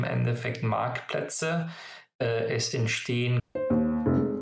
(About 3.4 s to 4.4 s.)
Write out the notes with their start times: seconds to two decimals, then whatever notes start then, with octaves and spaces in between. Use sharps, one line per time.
3.55 C5
3.70 D#2
4.06 F1
4.17 G#3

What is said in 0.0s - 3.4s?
Endeffekt Marktplätze. Äh, es entstehen